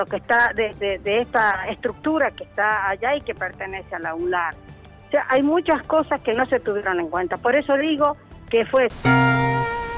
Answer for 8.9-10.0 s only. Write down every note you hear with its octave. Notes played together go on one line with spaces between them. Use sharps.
C3 A#4 F5 F#5
A#4